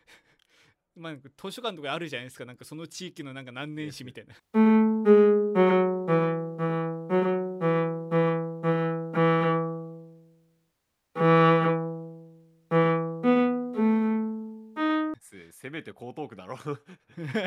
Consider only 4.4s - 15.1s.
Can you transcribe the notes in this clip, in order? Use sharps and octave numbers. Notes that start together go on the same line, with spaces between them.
A3
G#3
F#3
E3
E3
F#3
E3
E3
E3
E3
E3
E3
B3
A3
D#4